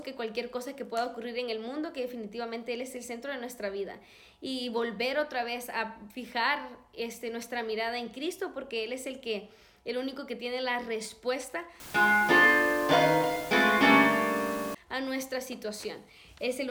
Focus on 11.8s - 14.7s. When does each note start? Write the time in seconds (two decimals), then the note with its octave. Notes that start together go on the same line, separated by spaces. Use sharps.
11.94 G#3 F4
12.29 B3 D4 F4 A4 B4 C5
12.89 D#3 D4 D#4 B4 F5
13.24 F5
13.51 G#3 A3 C4 F4 B4
13.81 D3 G3 A3 A#3 C#4